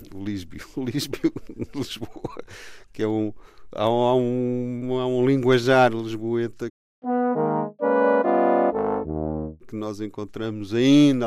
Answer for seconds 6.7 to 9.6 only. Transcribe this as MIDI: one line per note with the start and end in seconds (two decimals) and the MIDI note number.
7.05 7.33 59
7.35 7.64 51
7.35 7.64 56
7.35 7.64 58
7.35 7.64 70
7.81 8.22 56
7.81 8.22 58
7.81 8.22 61
7.81 8.22 71
7.81 8.22 74
8.23 8.71 55
8.23 8.71 59
8.23 8.71 61
8.23 8.71 65
8.23 8.71 74
8.23 8.71 75
8.73 8.99 32
8.73 8.99 69
9.05 9.48 39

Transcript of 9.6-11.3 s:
que nós encontramos ainda